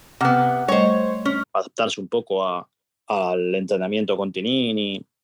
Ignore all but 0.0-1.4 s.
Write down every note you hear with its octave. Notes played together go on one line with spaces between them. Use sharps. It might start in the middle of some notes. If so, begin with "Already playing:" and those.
C3 B3 F#5 D6 F6
G3 A3 C5 C#5 D#5
C#4